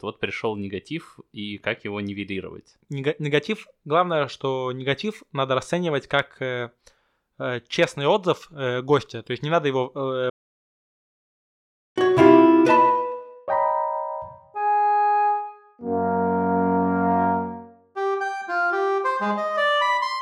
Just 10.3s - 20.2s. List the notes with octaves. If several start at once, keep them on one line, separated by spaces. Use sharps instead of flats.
F#4 C#5
C3 E4 F4 G4
B4 D#5 A5 B5
C#5 D#5 G5 A#5 B5
G#4
F#2 A#3
G4
G5
F4
G4
C5
G#3
D#5
D5
B5
C6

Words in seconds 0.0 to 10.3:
Вот пришел негатив, и как его нивелировать? Негатив, главное, что негатив надо расценивать как э, честный отзыв э, гостя. То есть не надо его э,